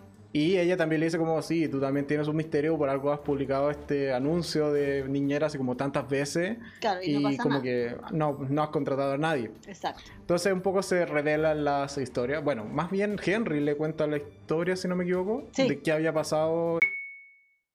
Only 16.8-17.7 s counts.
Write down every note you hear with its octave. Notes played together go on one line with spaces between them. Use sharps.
C#7